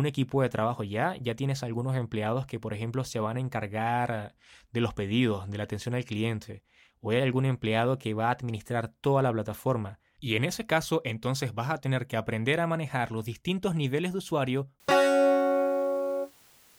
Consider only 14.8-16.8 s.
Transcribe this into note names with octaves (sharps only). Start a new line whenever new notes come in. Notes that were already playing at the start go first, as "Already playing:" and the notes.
C#4 F#4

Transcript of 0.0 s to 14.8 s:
equipo de trabajo ya, ya tienes algunos empleados que, por ejemplo, se van a encargar de los pedidos, de la atención al cliente, o hay algún empleado que va a administrar toda la plataforma. Y en ese caso, entonces vas a tener que aprender a manejar los distintos niveles de usuario